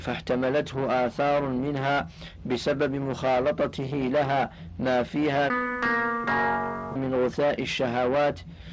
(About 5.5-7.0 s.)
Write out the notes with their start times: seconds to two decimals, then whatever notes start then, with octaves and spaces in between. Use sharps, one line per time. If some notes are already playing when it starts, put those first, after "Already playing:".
Already playing: B3
5.83 A#3
6.27 F#2 C#3 F#3 A#3